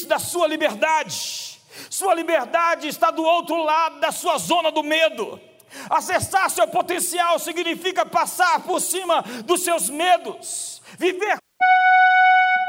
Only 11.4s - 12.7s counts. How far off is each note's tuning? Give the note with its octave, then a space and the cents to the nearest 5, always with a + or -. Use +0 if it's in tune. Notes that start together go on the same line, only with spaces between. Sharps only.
F#5 +5